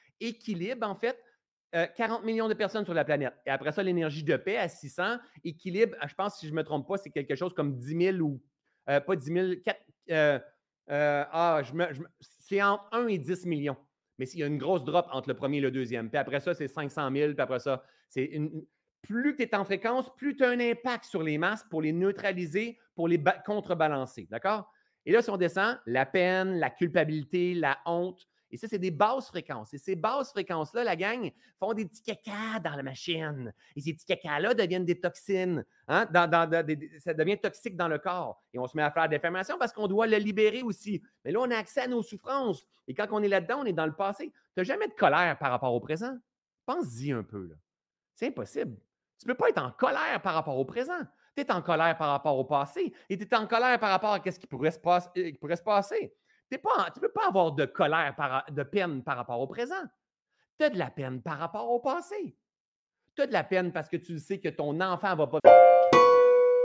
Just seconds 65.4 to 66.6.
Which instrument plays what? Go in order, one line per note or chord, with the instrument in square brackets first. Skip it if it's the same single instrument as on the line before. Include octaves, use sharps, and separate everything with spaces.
[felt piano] C5 D5 F5
[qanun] B4 [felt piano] C#6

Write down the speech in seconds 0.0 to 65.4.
équilibre en fait 40 euh, millions de personnes sur la planète. Et après ça, l'énergie de paix à 600, équilibre, je pense, si je ne me trompe pas, c'est quelque chose comme 10 000 ou euh, pas 10 000, 4, ah, c'est entre 1 et 10 millions. Mais il y a une grosse drop entre le premier et le deuxième. Puis après ça, c'est 500 000. Puis après ça, c'est une, plus tu es en fréquence, plus tu as un impact sur les masses pour les neutraliser, pour les contrebalancer. D'accord? Et là, si on descend, la peine, la culpabilité, la honte, et ça, c'est des basses fréquences. Et ces basses fréquences-là, la gang, font des petits caca dans la machine. Et ces petits caca-là deviennent des toxines. Hein? ça devient toxique dans le corps. Et on se met à faire des fermations parce qu'on doit le libérer aussi. Mais là, on a accès à nos souffrances. Et quand on est là-dedans, on est dans le passé. Tu n'as jamais de colère par rapport au présent? Pense-y un peu. C'est impossible. Tu ne peux pas être en colère par rapport au présent. Tu es en colère par rapport au passé et tu es en colère par rapport à ce euh, qui pourrait se passer. Tu ne peux pas avoir de colère, de peine par rapport au présent. Tu as de la peine par rapport au passé. Tu as de la peine parce que tu sais que ton enfant ne va pas